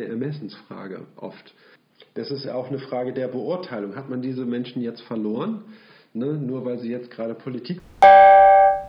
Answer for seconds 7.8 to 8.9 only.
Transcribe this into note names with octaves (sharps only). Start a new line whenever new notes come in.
D5 G5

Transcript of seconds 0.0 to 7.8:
Ermessensfrage oft. Das ist ja auch eine Frage der Beurteilung. Hat man diese Menschen jetzt verloren? Ne, nur weil sie jetzt gerade Politik